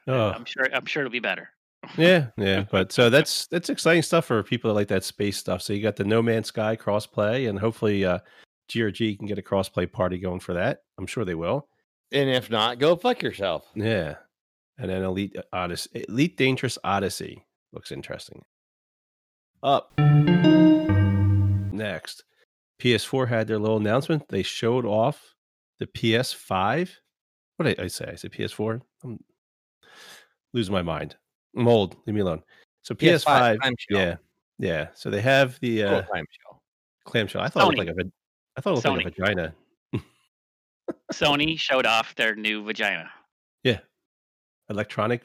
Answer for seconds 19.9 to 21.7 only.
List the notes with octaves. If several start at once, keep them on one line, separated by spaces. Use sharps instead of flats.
D3
F3
D#4
G2